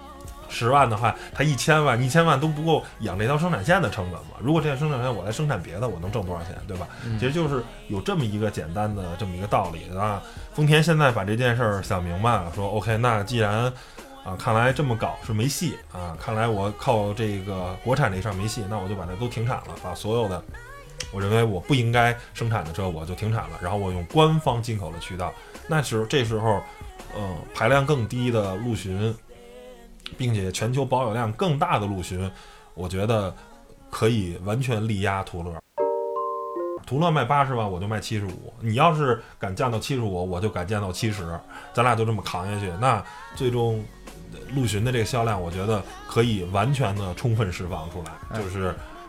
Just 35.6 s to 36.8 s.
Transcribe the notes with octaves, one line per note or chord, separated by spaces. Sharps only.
D4 G4 A#4 D5 A#5
C6
F4 C5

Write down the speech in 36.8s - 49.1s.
途乐卖八十万，我就卖七十五。你要是敢降到七十五，我就敢降到七十，咱俩就这么扛下去。那最终呃陆巡的这个销量，我觉得可以完全的充分释放出来，嗯就是。